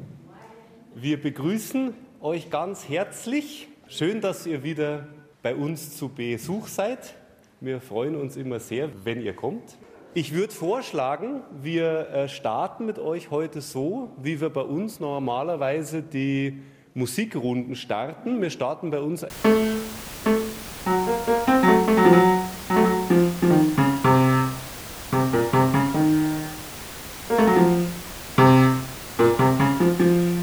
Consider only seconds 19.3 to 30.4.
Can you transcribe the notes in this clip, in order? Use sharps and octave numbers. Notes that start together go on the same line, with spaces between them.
A3
A3
F#3
A#3
A#3
C4
F#3
A3
A3
F#3
F3
F#3
F#3
A3
F#3
F3
F3
D#3
C#3
C3
C3
A#2
C3
C#3
D#3
A#3
A3
F#3
F3
C3
A#2
C3
C#3
F3
F3